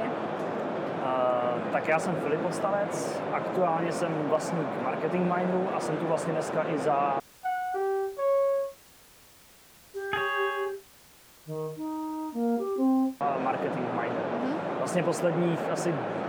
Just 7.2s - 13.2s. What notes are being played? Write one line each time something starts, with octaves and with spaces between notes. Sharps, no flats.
F#5
G4
C#5
G4
G#4 C#5
D#3
D#4
A#3
G4
C4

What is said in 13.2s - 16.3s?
Marketing Mind. Mm-hmm. Vlastně posledních asi